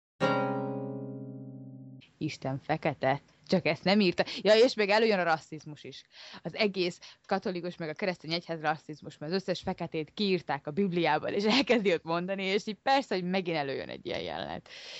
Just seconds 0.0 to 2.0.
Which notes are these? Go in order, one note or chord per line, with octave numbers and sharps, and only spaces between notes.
C3 G3 G#3 C#4 G#4 A#5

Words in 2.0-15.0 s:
Isten fekete, csak ezt nem írta. Ja, és még előjön a rasszizmus is. Az egész katolikus, meg a keresztény egyház rasszizmus, mert az összes feketét kiírták a Bibliában, és elkezdi ott mondani, és így persze, hogy megint előjön egy ilyen jelenet.